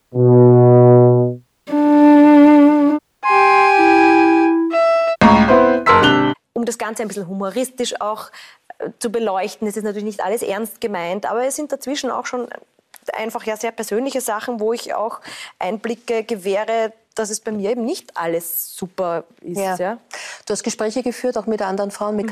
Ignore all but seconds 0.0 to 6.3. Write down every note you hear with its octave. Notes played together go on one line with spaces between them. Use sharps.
B2
D4
G4 G#5 C6
E4
E5
C#2 A2 A#5 C#6
B3 C4 E4 B4 C5
F#1 A#4 A5 C6 E6 B6
G#1 C3 D4 F#6 F7 G7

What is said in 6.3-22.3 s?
um das Ganze ein bisschen humoristisch auch äh, zu beleuchten. Es ist natürlich nicht alles ernst gemeint, aber es sind dazwischen auch schon einfach ja sehr persönliche Sachen, wo ich auch Einblicke gewähre, dass es bei mir eben nicht alles super ist. Ja. ja. Du hast Gespräche geführt, auch mit anderen Frauen, mit mhm.